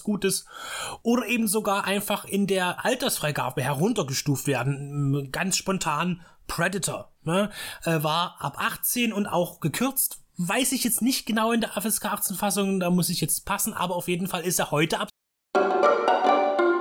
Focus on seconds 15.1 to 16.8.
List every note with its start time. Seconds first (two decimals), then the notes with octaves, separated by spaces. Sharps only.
15.55 G3 E4 F#4
15.71 F3
15.83 A4 A#4 D5
16.08 E5 F#5 A#5
16.24 D4 D5 G5
16.59 F4